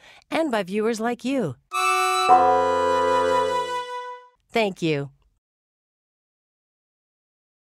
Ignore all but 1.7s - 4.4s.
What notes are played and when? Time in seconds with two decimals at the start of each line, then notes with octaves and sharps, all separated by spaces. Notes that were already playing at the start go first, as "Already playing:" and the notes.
1.74 F#4 D6 E6
2.29 F2 B4 F#5 B5 C6